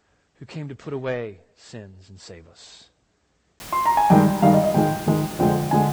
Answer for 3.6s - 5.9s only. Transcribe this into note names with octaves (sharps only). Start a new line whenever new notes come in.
C6
A#5
G#5
G2 D#3 G#3 G5
G2 D#3 G#3 F5
D#5
D#5
G#2 D#3 G#3 G5
G#2 D#3 G#3
F2 D3 G#3 G5
D3 G#3 G#5